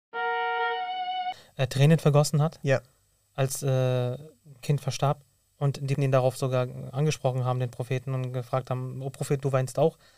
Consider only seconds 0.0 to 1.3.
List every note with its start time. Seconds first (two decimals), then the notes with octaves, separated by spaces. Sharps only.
0.14 A#4 F#5
0.59 A#4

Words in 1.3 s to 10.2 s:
äh, Tränen vergossen hat, Ja, als äh, Kind verstarb. Und die ihn darauf sogar angesprochen haben, den Propheten, und gefragt haben, oh Prophet, du weinst auch.